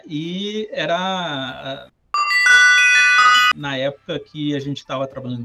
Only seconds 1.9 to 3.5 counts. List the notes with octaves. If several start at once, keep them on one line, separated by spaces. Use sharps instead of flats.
D6
B6
F#6
F#6
D#7
A6
D#6
F#7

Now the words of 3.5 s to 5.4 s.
na época que a gente estava trabalhando